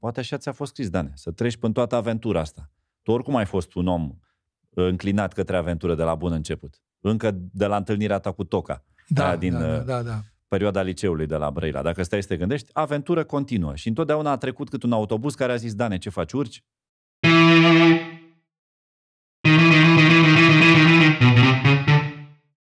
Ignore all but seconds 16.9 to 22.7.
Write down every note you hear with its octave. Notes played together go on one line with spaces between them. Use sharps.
E3
D#3
E3
D#3
E3
D#3
E3
D#3
E3
D#3
E3
D#3
E3
D#3
B2
B2
C3
C#3
D3